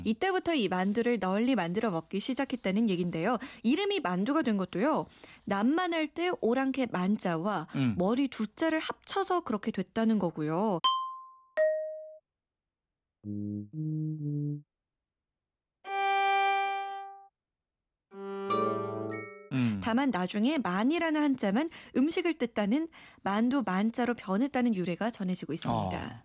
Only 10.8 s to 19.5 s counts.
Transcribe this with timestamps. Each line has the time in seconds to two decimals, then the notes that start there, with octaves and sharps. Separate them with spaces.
10.84 C6
11.57 D#5
13.25 G#2
13.73 D#3
14.19 D3
15.88 G4
18.15 G3
18.50 A2 G#4 D5 D6
19.10 E6 A#6 C#7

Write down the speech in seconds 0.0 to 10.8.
이때부터 이 만두를 널리 만들어 먹기 시작했다는 얘긴데요. 이름이 만두가 된 것도요. 남만할 때 오랑캐 만자와 음. 머리 두 자를 합쳐서 그렇게 됐다는 거고요.